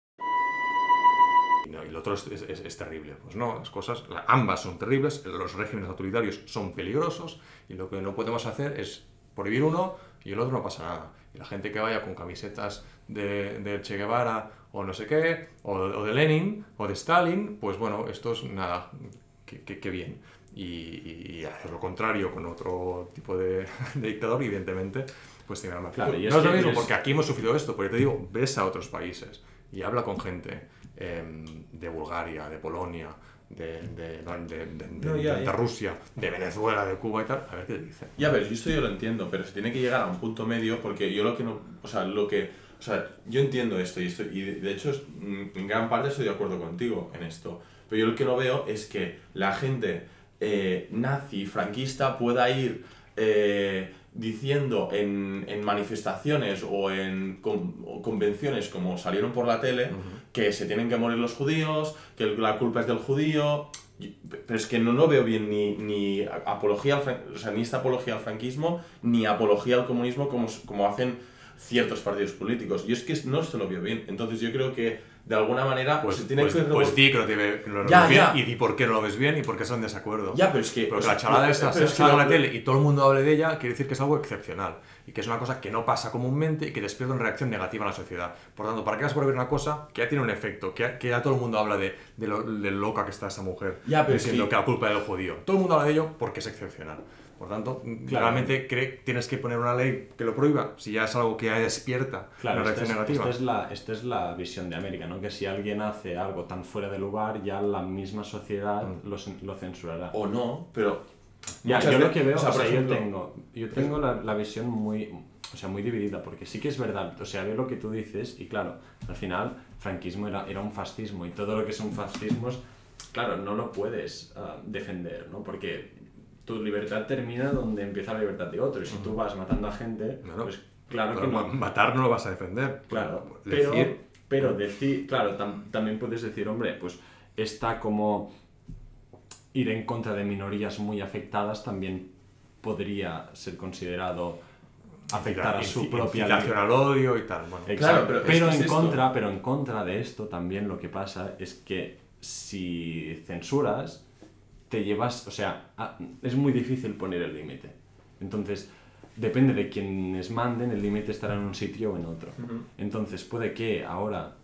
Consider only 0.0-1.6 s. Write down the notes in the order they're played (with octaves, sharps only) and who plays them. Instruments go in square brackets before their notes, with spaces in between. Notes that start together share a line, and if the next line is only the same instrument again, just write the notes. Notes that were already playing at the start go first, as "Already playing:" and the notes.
[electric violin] B5